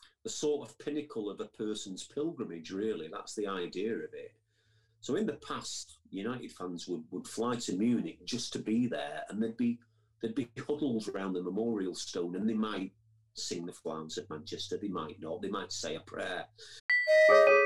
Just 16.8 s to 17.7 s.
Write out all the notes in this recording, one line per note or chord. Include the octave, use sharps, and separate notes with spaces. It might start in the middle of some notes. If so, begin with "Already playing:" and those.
B6
D#5
G#4 A4 C#5
G#4 A4 C#5 D#7